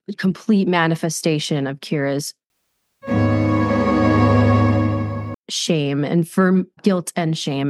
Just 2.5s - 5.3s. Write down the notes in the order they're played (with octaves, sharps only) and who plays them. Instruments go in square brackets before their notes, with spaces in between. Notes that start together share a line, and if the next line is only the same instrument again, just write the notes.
[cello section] D#2 G#2 B3 C#5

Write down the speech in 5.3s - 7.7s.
shame and for guilt and shame.